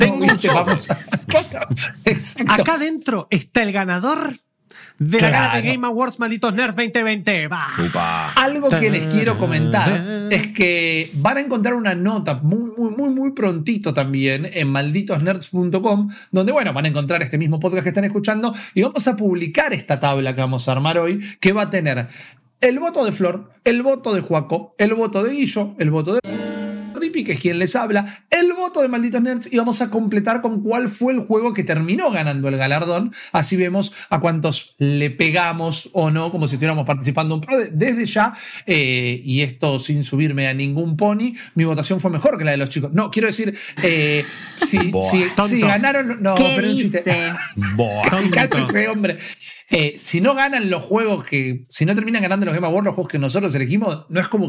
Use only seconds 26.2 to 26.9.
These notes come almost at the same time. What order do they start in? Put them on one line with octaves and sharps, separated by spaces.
G3 D#4 G#3 A#3 D4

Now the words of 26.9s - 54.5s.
Rippy, que es quien les habla, el voto de Malditos Nerds y vamos a completar con cuál fue el juego que terminó ganando el galardón. Así vemos a cuántos le pegamos o no, como si estuviéramos participando en un pro. Desde ya, eh, y esto sin subirme a ningún pony, mi votación fue mejor que la de los chicos. No, quiero decir, eh, si, si- ganaron. No, ¿Qué pero un chiste. Boa. Cállate, hombre. Eh, si no ganan los juegos que. Si no terminan ganando los Game Awards, los juegos que nosotros elegimos, no es como